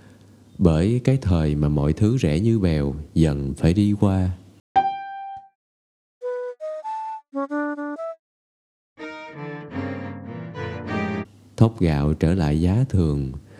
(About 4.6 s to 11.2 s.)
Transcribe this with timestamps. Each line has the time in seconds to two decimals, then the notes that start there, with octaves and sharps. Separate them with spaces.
4.76 G5
6.22 B4
6.61 D#5
6.84 A5
7.34 C#4
7.50 D4
7.76 D4
7.97 E5
8.98 D#4 A#4
9.32 D3 E3
9.71 G2 C#3 A#3 C4
10.24 A#2 E3
10.55 F#2 A#2 D3 B4
10.85 F#2 A2 F3 G#3 D#4 G4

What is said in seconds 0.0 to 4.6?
Bởi cái thời mà mọi thứ rẻ như bèo, dần phải đi qua.